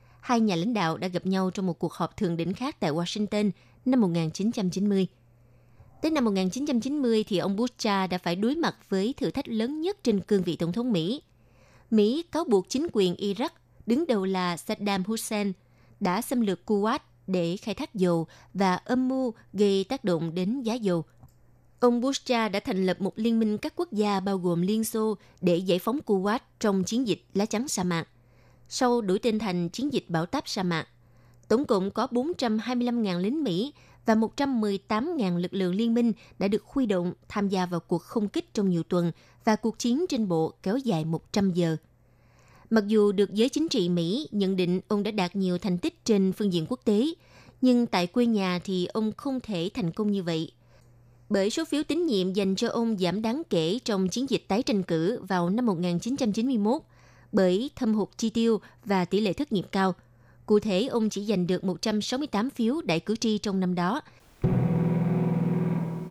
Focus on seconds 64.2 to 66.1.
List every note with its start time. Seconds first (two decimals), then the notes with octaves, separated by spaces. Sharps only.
64.44 B2 E3 F#3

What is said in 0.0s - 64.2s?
hai nhà lãnh đạo đã gặp nhau trong một cuộc họp thượng đỉnh khác tại Washington năm 1990. Tới năm 1990 thì ông Bush cha đã phải đối mặt với thử thách lớn nhất trên cương vị tổng thống Mỹ. Mỹ cáo buộc chính quyền Iraq, đứng đầu là Saddam Hussein, đã xâm lược Kuwait để khai thác dầu và âm mưu gây tác động đến giá dầu. Ông Bush cha đã thành lập một liên minh các quốc gia bao gồm Liên Xô để giải phóng Kuwait trong chiến dịch lá chắn sa mạc. Sau đổi tên thành chiến dịch bảo táp sa mạc, tổng cộng có 425.000 lính Mỹ và 118.000 lực lượng liên minh đã được huy động tham gia vào cuộc không kích trong nhiều tuần và cuộc chiến trên bộ kéo dài 100 giờ. Mặc dù được giới chính trị Mỹ nhận định ông đã đạt nhiều thành tích trên phương diện quốc tế, nhưng tại quê nhà thì ông không thể thành công như vậy. Bởi số phiếu tín nhiệm dành cho ông giảm đáng kể trong chiến dịch tái tranh cử vào năm 1991 bởi thâm hụt chi tiêu và tỷ lệ thất nghiệp cao. Cụ thể, ông chỉ giành được 168 phiếu đại cử tri trong năm đó,